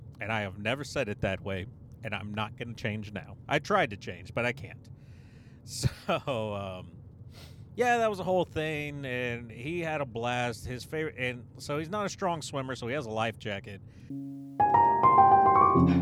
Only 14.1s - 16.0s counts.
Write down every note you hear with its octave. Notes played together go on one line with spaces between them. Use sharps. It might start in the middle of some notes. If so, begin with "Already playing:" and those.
Already playing: C#3
G#5
A#5
C6
G5
G5
C6
C#6
D6
F2 C#3 F3